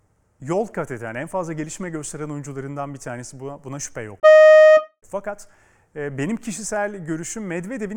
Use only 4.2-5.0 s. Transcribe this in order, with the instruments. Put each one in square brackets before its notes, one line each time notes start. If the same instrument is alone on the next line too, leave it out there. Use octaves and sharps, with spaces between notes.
[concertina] D#5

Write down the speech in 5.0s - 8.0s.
Fakat e, benim kişisel görüşüm Medvedev'in